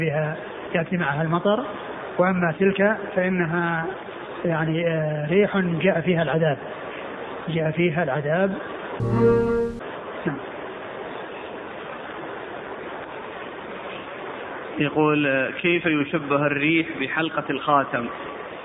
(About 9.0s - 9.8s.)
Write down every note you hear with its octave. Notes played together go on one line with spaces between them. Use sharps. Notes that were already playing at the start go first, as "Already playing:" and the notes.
Already playing: C2 A#2
A#3